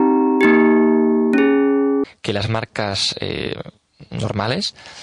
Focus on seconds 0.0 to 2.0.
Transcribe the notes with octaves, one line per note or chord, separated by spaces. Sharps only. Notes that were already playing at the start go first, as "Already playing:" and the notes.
Already playing: C4 D#4 G4 A#5
A#3 D#4 G4
C#4 G#4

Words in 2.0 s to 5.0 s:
que las marcas eh, normales